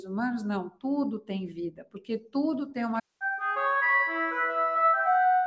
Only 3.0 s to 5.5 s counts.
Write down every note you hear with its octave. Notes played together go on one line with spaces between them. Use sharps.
G5
G#4
C#5
B5
E4
B4
E5
E5
G5
F#5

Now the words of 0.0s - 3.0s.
humanos, não, tudo tem vida, porque tudo tem uma